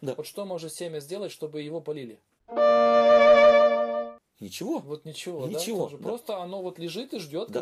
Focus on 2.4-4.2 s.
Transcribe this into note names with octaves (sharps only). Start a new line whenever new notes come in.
A#3 D5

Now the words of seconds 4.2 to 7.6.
Ничего. Вот ничего, ничего да? Да. Просто оно вот лежит и ждет, да.